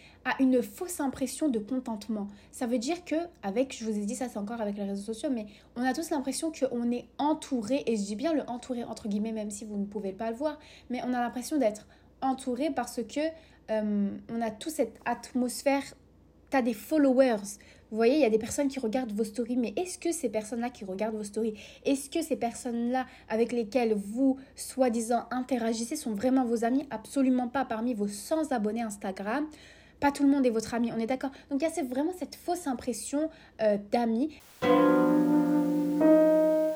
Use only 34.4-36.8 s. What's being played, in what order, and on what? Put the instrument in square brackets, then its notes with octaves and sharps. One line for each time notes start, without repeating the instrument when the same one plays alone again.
[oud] F3 F#3 B3 [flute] D4
[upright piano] D#4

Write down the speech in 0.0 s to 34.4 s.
a une fausse impression de contentement. Ça veut dire que, avec, je vous ai dit ça, c'est encore avec les réseaux sociaux, mais on a tous l'impression qu'on est entouré, et je dis bien le entouré entre guillemets, même si vous ne pouvez pas le voir, mais on a l'impression d'être entouré parce que euh, on a toute cette atmosphère tu as des followers. Vous voyez, il y a des personnes qui regardent vos stories, mais est-ce que ces personnes-là qui regardent vos stories, est-ce que ces personnes-là avec lesquelles vous, soi-disant, interagissez sont vraiment vos amis? Absolument pas. Parmi vos 100 abonnés Instagram, pas tout le monde est votre ami, on est d'accord. Donc il y a vraiment cette fausse impression euh, d'amis.